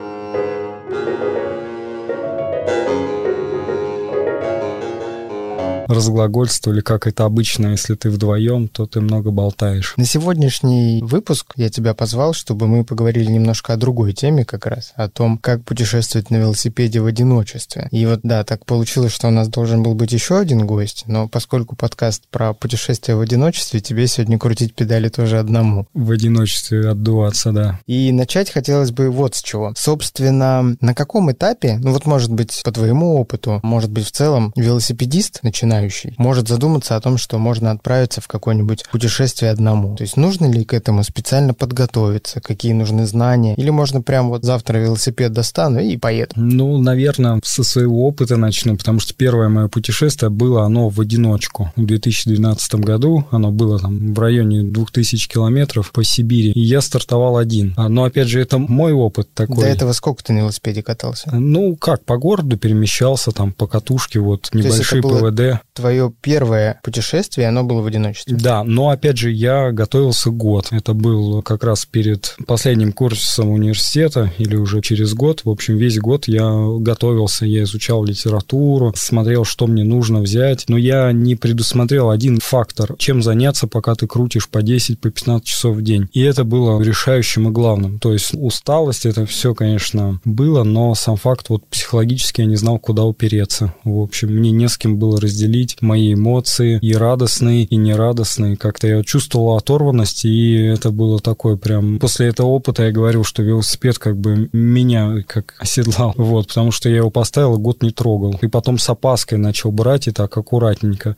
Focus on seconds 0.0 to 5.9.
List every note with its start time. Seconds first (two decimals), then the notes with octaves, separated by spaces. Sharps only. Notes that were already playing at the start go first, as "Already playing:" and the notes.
Already playing: G#2 A#4
0.34 G#4 B4
0.87 F#4
0.92 A#2 G#4
1.07 F#4 A#4
1.21 G#4 B4
1.36 A#4 C#5
2.09 A#4 C#5
2.23 C#5 E5
2.38 C#5 E5
2.52 B4 D#5
2.67 A#2 B4
2.77 A#4
2.86 F#2 G#4 B4
3.06 G#2
3.25 F#4 A#4
3.39 F#4
3.50 F#4
3.54 G#4
3.68 F#4 A#4
4.08 C#5
4.12 G#4 B4
4.21 D#5
4.27 A#4 C#5
4.41 A#2 C#5 E5
4.61 G#2
4.81 A#2
5.00 A#2
5.29 G#2
5.50 F#5
5.58 F#2 C#5 E5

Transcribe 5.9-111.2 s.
разглагольствовали, как это обычно, если ты вдвоем, то ты много болтаешь. На сегодняшний выпуск я тебя позвал, чтобы мы поговорили немножко о другой теме как раз, о том, как путешествовать на велосипеде в одиночестве. И вот да, так получилось, что у нас должен был быть еще один гость, но поскольку подкаст про путешествие в одиночестве, тебе сегодня крутить педали тоже одному. В одиночестве отдуваться, да. И начать хотелось бы вот с чего. Собственно, на каком этапе, ну вот может быть по твоему опыту, может быть в целом велосипедист начинающий может задуматься о том, что можно отправиться в какое-нибудь путешествие одному. То есть нужно ли к этому специально подготовиться, какие нужны знания, или можно прям вот завтра велосипед достану и поеду? Ну, наверное, со своего опыта начну, потому что первое мое путешествие было оно в одиночку. В 2012 году оно было там в районе 2000 километров по Сибири, и я стартовал один. А, но, опять же, это мой опыт такой. До этого сколько ты на велосипеде катался? Ну, как, по городу перемещался, там, по катушке, вот, небольшие ПВД. твое первое путешествие, оно было в одиночестве. Да, но опять же, я готовился год. Это был как раз перед последним курсом университета или уже через год. В общем, весь год я готовился, я изучал литературу, смотрел, что мне нужно взять. Но я не предусмотрел один фактор, чем заняться, пока ты крутишь по 10, по 15 часов в день. И это было решающим и главным. То есть усталость, это все, конечно, было, но сам факт, вот психологически я не знал, куда упереться. В общем, мне не с кем было разделить мои эмоции, эмоции и радостные, и нерадостные. Как-то я чувствовал оторванность, и это было такое прям... После этого опыта я говорил, что велосипед как бы меня как оседлал. Вот, потому что я его поставил год не трогал. И потом с опаской начал брать и так аккуратненько.